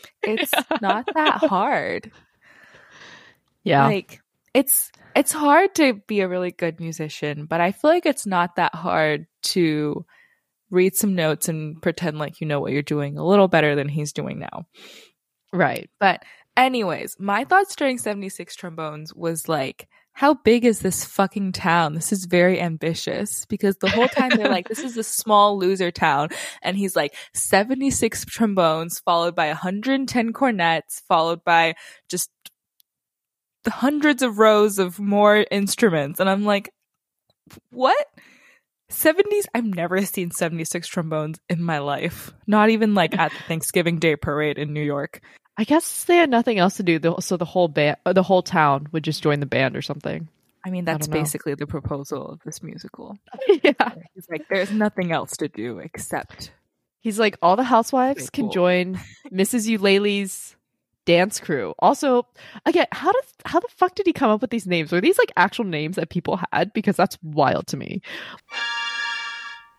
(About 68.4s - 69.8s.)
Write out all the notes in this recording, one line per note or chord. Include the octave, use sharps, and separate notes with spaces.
A#5 D6 F6 G#6 A6